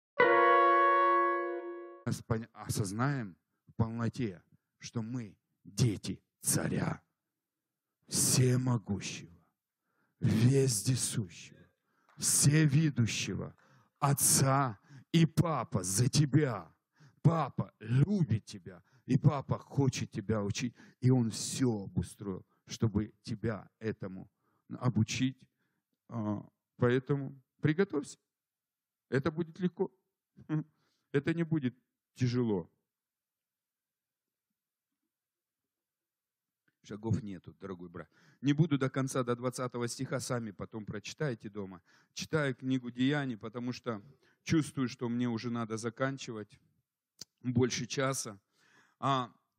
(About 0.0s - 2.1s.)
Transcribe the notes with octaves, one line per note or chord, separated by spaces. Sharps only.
F4 A#4 B4 C#5